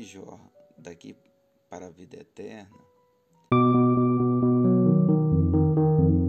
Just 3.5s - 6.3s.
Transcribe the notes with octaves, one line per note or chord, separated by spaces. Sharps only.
B2 D6
B2
B2
B2
B2
F#3
D#3
D#3
F2
D#3
D#3
F2